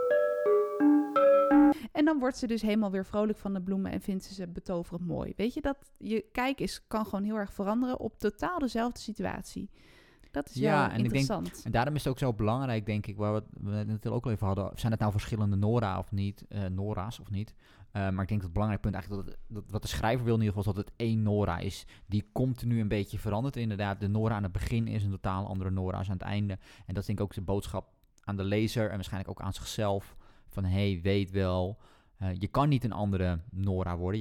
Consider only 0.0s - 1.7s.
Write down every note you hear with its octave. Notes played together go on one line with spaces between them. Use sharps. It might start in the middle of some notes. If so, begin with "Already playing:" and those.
Already playing: B4 E6
D5
G#4
D4
C#5 E6
D4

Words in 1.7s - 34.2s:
En dan wordt ze dus helemaal weer vrolijk van de bloemen en vindt ze ze betoverend mooi. Weet je, dat je kijk is, kan gewoon heel erg veranderen op totaal dezelfde situatie. Dat is Ja, wel en ik denk- interessant. En daarom is het ook zo belangrijk, denk ik, waar we het- net ook al even hadden. Zijn het nou verschillende Nora of niet? eh, Nora's of niet? Eh, maar ik denk dat het belangrijk punt eigenlijk dat, het- dat wat de schrijver wil in ieder geval is dat het één Nora is. Die continu een beetje verandert. Inderdaad, de Nora aan het begin is een totaal andere Nora's aan het einde. En dat is denk ik ook de boodschap aan de lezer en waarschijnlijk ook aan zichzelf. Van hey, weet wel, eh, je kan niet een andere Nora worden.